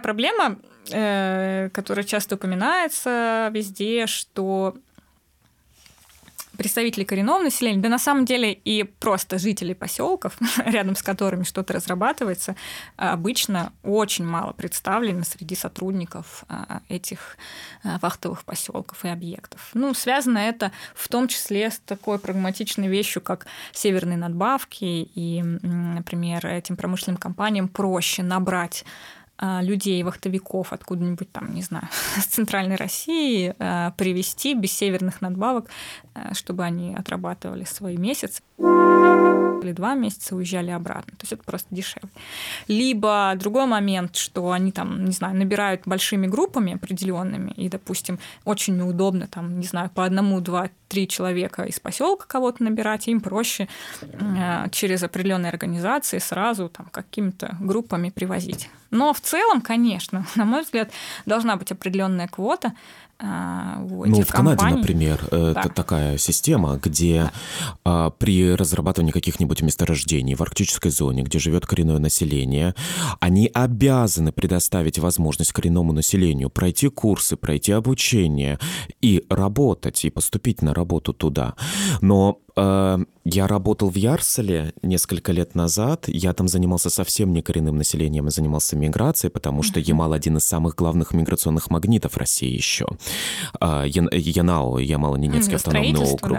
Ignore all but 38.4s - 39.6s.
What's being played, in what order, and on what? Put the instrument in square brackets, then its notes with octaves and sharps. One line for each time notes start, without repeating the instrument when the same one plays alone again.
[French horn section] G3 B3 D#4 [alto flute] F4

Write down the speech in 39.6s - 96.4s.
или два месяца, уезжали обратно. То есть это просто дешевле. Либо другой момент, что они там, не знаю, набирают большими группами определенными, и, допустим, очень неудобно там, не знаю, по одному, два, три человека из поселка кого-то набирать, им проще через определенные организации сразу там какими-то группами привозить. Но в целом, конечно, на мой взгляд, должна быть определенная квота а, у ну, в компаний. Канаде, например, да. это такая система, где да. при разрабатывании каких-нибудь месторождений в арктической зоне, где живет коренное население, они обязаны предоставить возможность коренному населению пройти курсы, пройти обучение и работать, и поступить на работу туда. Но э, я работал в Ярселе несколько лет назад. Я там занимался совсем не коренным населением, я занимался миграцией, потому что Ямал один из самых главных миграционных магнитов России еще. Э, Янау, Ямало-Ненецкий автономный округ.